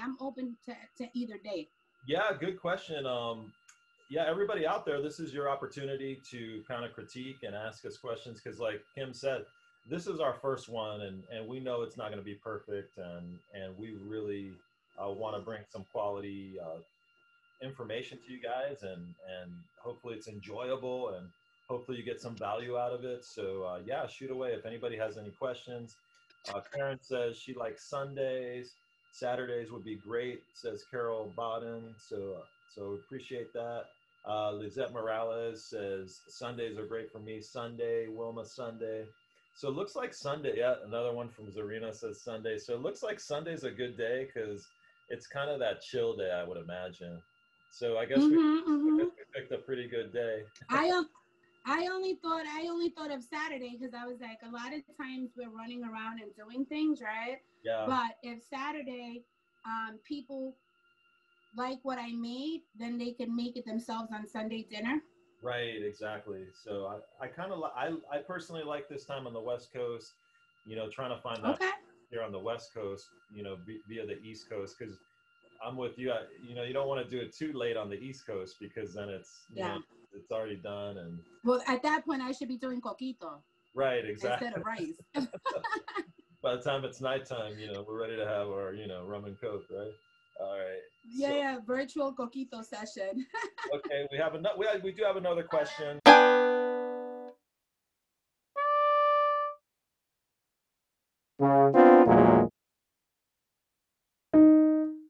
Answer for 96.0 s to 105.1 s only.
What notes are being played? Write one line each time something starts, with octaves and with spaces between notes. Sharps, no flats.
B3 D4 G5 G#5
D5
C#3
B3 C4 D4 F4
A#1 E2 A#2 F#3 G#3 A#3
D#4